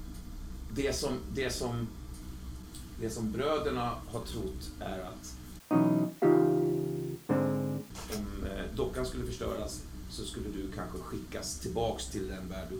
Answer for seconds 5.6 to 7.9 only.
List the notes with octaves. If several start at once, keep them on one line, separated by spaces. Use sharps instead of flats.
B2 E3 F#3 C#4 D#4
C#2 E3 D#4 F4 G4 F5
G#2 D3 G#3 C4 D4